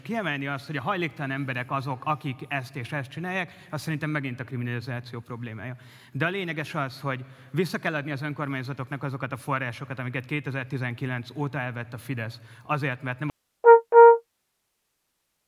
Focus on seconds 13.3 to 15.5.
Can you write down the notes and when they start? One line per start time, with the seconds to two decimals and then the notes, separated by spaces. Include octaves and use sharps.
13.65 A#4
13.94 A#4